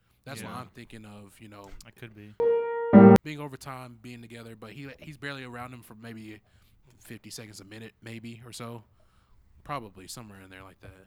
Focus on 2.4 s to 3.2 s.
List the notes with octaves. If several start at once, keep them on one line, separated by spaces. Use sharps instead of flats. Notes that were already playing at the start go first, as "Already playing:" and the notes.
Already playing: A#4
A2 G3 A#3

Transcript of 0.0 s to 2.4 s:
that's what i'm thinking of you know I could be.